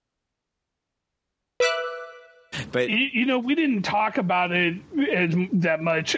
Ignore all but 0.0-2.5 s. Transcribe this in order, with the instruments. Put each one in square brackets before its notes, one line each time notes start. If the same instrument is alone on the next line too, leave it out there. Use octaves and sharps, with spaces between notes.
[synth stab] B4 E5 D6 E6 F#6